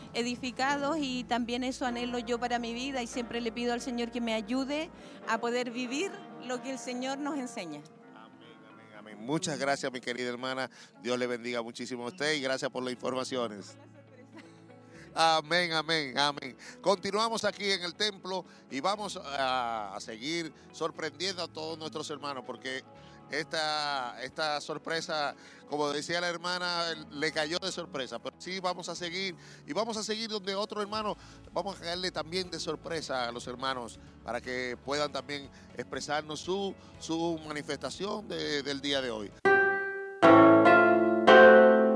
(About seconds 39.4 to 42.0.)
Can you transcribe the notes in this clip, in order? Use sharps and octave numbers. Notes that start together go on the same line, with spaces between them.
G4
A2 E3 C#4
F4 E5
A3 C4 F#4 G4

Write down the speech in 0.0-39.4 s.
edificados y también eso anhelo yo para mi vida y siempre le pido al Señor que me ayude a poder vivir lo que el Señor nos enseña. Muchas gracias, mi querida hermana. Dios le bendiga muchísimo a usted y gracias por las informaciones. Amén, amén, amén. Continuamos aquí en el templo y vamos a, seguir sorprendiendo a todos nuestros hermanos porque esta, esta sorpresa, como decía la hermana, le cayó de sorpresa. Pero sí, vamos a seguir y vamos a seguir donde otro hermano, vamos a caerle también de sorpresa a los hermanos para que puedan también expresarnos su, su manifestación del día de hoy.